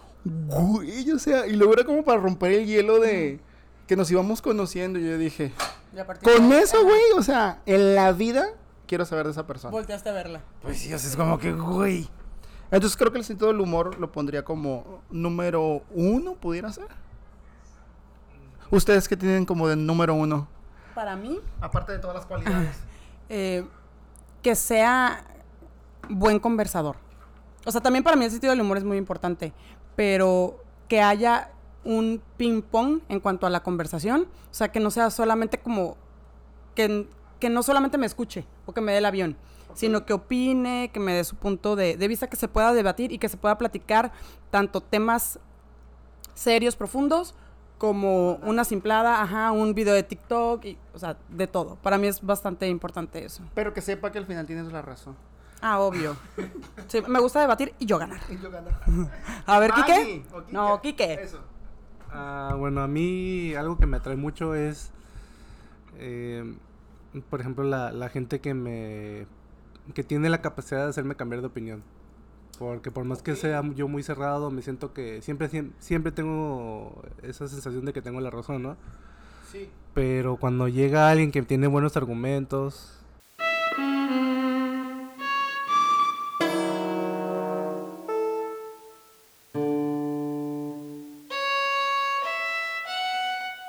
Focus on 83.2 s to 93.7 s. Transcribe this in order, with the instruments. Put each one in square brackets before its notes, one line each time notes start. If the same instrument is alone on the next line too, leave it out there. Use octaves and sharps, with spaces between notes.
[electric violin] E5
C#4
C4
C#5
D6
[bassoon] D#3 [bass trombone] F#3 [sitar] E4
[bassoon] A4
[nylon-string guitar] D3
[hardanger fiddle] C#5
E5
F#5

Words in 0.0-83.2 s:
güey, o sea, y luego era como para romper el hielo de que nos íbamos conociendo. Y yo dije, con eso, güey, o sea, en la vida quiero saber de esa persona. Volteaste a verla. Pues sí, o sea, es como que, güey. Entonces creo que el sentido del humor lo pondría como número uno, pudiera ser. Ustedes que tienen como de número uno. Para mí, Aparte de todas las cualidades. eh, que sea buen conversador. O sea, también para mí el sentido del humor es muy importante, pero que haya un ping pong en cuanto a la conversación, o sea, que no sea solamente como que, que no solamente me escuche o que me dé el avión, sino que opine, que me dé su punto de, de vista, que se pueda debatir y que se pueda platicar tanto temas serios, profundos, como una simplada, ajá, un video de TikTok, y, o sea, de todo. Para mí es bastante importante eso. Pero que sepa que al final tienes la razón. Ah, obvio. Sí, me gusta debatir y yo ganar. Y yo ganar. A ver, Quique. No, Quique. Eso. Ah, bueno, a mí algo que me atrae mucho es, eh, por ejemplo, la, la gente que me que tiene la capacidad de hacerme cambiar de opinión. Porque por más que sea yo muy cerrado, me siento que siempre, siem- siempre tengo esa sensación de que tengo la razón, ¿no? Sí. Pero cuando llega alguien que tiene buenos argumentos